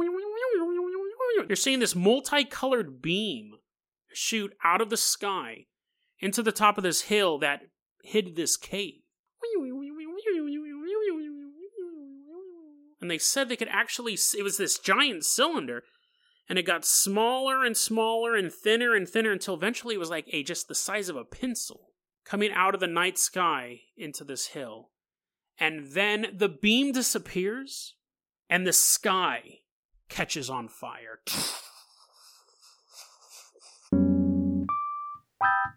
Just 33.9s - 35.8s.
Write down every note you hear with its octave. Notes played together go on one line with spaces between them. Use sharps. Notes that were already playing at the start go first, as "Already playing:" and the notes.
F2 F#3 G3 B3 C#4
D6
G5 B5 D#6 E6 G6 A6